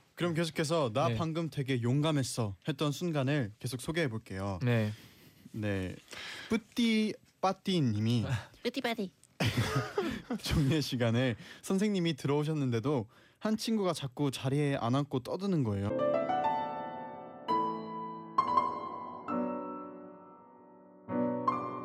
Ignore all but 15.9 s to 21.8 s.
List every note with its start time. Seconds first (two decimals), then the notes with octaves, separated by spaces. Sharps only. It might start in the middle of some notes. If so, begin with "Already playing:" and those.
Already playing: C3 E3 A3 D4 C5
15.99 D5
16.14 E5
16.29 F#5
16.44 A5
17.48 E3 A3 E4 B5
18.38 C6
18.47 B5
18.57 C6
19.28 F#3 B3 D4 E6
21.08 B2 F#3 B3 D4
21.47 C6
21.52 D6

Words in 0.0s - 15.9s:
그럼 계속해서 나 네. 방금 되게 용감했어 했던 순간을 계속 소개해 볼게요. 네. 네. 뿌띠 빠띠님이 뿌띠빠디. 종례 시간에 선생님이 들어오셨는데도 한 친구가 자꾸 자리에 안 앉고 떠드는 거예요.